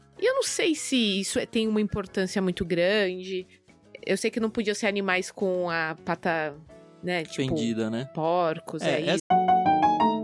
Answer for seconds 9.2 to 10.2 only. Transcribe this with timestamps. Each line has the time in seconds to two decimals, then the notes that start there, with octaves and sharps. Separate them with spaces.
9.30 F#3 F#5
9.48 F#5
9.65 D#3 G5
9.82 G#5
10.00 A3 A#5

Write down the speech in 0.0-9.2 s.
E eu não sei se isso é- tem uma importância muito grande. Eu sei que não podiam ser animais com a pata, né, tipo Fendida, né? porcos, é, É, isso.